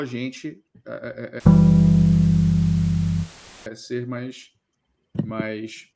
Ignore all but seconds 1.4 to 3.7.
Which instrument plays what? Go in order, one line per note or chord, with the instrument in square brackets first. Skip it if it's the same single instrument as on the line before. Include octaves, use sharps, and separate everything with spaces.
[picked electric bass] F#1 E3 G3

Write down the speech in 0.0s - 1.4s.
a gente é,